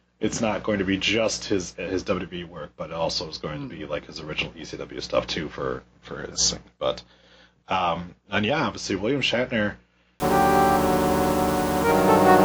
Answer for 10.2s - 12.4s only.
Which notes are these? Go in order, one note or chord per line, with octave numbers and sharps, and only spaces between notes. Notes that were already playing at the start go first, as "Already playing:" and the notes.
Already playing: D#2 D3 F#3
G4
G2 D#3 F#3 A#4
A4
F#4